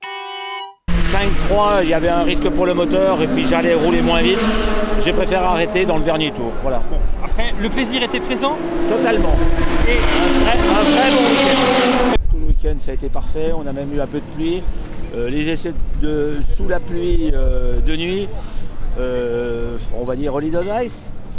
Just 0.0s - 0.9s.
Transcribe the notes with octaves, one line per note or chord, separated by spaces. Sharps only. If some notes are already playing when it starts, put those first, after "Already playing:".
F#4 G4 G5 B5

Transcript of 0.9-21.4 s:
5-3, il y avait un risque pour le moteur et puis j'allais rouler moins vite. J'ai préféré arrêter dans le dernier tour. Voilà. après, le plaisir était présent Totalement. Et un vrai, un vrai bon week-end. Tout le week-end, ça a été parfait. On a même eu un peu de pluie. Euh, les essais de, sous la pluie euh, de nuit, euh, on va dire on Ice.